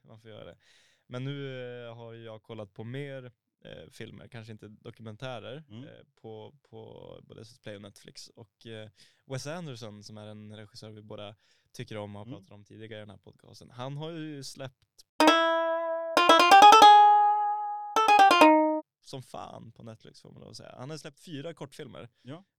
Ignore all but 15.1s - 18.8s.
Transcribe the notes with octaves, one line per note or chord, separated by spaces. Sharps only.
D#4
E4
F4
E4
F4
G4
G#4
A4
G#4
A4
G#4
G4
F4
D#4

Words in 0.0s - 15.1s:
man får göra det. Men nu eh, har jag kollat på mer eh, filmer, kanske inte dokumentärer, Mm. eh, på, på både SVT Play och Netflix. Och eh, Wes Anderson som är en regissör vi båda tycker om och har Mm. pratat om tidigare i den här podcasten, han har ju släppt